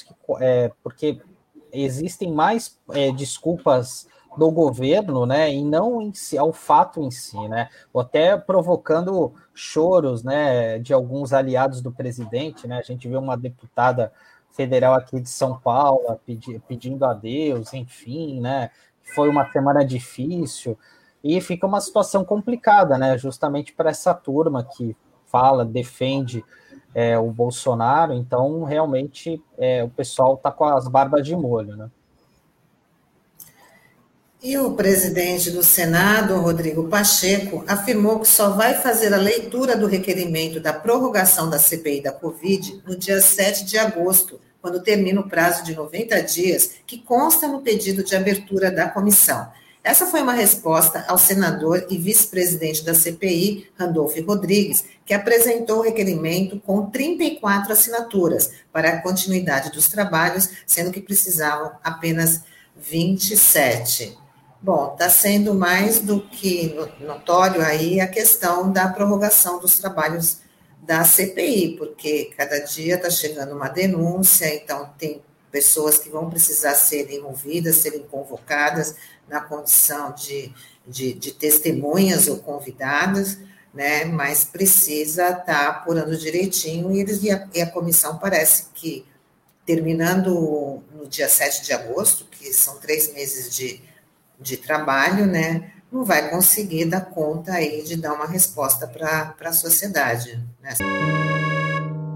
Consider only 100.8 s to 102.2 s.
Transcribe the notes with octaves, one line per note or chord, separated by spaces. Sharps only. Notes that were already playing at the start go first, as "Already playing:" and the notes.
Already playing: G2 C#5
D#3